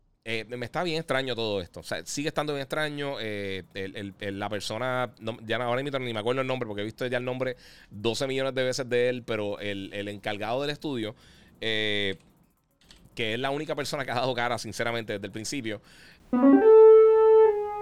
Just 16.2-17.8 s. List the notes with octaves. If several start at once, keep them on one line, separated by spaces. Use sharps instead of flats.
B3
C#4
G4
A4
G#4